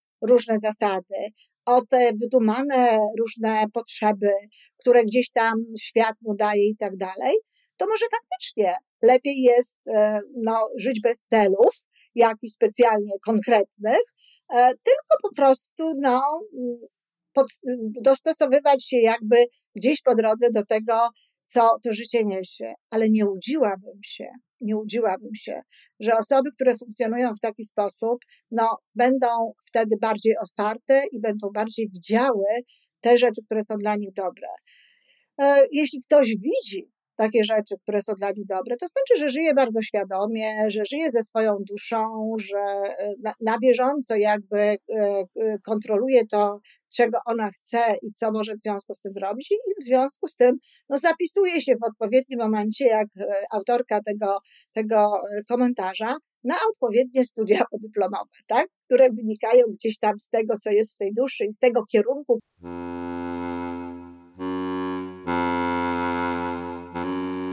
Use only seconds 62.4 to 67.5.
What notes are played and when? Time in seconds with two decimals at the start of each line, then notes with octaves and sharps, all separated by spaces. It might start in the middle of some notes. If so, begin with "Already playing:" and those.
62.60 F2
64.37 F#2
65.26 F2
66.94 F2
67.04 F#2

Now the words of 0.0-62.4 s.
różne zasady, o te wydumane różne potrzeby, które gdzieś tam świat mu daje i tak dalej, to może faktycznie lepiej jest e, no, żyć bez celów, jakichś specjalnie konkretnych, e, tylko po prostu no, pod, dostosowywać się jakby gdzieś po drodze do tego, co to życie niesie. Ale nie łudziłabym się, nie łudziłabym się, że osoby, które funkcjonują w taki sposób, no, będą wtedy bardziej otwarte i będą bardziej widziały te rzeczy, które są dla nich dobre. E, jeśli ktoś widzi, takie rzeczy, które są dla nich dobre, to znaczy, że żyje bardzo świadomie, że żyje ze swoją duszą, że e, na, na bieżąco jakby e, e, kontroluje to, czego ona chce i co może w związku z tym zrobić i w związku z tym no, zapisuje się w odpowiednim momencie, jak autorka tego, tego komentarza, na odpowiednie studia podyplomowe, tak? które wynikają gdzieś tam z tego, co jest w tej duszy i z tego kierunku,